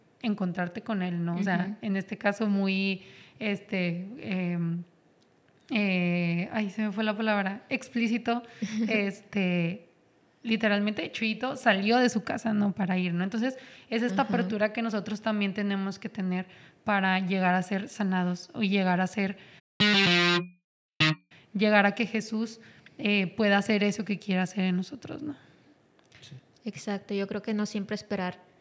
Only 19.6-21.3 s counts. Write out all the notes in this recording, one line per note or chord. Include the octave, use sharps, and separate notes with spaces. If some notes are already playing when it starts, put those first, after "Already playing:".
G#3
G3
F3
D#3